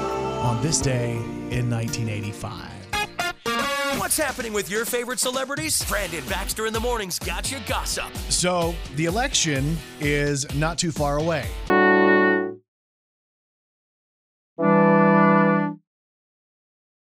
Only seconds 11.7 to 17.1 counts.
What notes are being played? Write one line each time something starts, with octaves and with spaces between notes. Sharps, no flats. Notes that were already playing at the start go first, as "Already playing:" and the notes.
Already playing: A2 G3 D4 F#4
E3 G3 D4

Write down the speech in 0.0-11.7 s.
on this day in 1985. What's happening with your favorite celebrities? Brandon Baxter in the morning's got you gossip. So the election is not too far away.